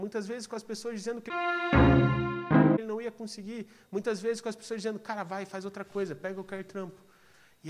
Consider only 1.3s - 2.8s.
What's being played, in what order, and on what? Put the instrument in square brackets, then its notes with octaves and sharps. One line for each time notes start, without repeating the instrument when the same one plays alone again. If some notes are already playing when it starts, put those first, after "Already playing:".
Already playing: [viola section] F4
[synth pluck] D2 C3 F3 G#3 C#4
D#3 G#3 C4 E4